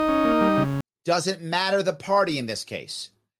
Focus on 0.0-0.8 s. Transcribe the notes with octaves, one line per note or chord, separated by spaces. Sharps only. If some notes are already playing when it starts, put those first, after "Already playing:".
Already playing: D#4 D#5
C#4
A#3
G3
C#3